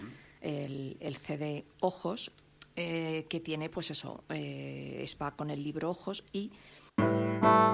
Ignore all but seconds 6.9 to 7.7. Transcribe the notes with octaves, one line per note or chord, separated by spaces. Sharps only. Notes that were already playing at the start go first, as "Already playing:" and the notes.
A2 G3 E4 B4
A2 G3 A3 E4 B4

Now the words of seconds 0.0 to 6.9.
el, CD Ojos, eh, que tiene, pues eso, eh, va con el libro Ojos y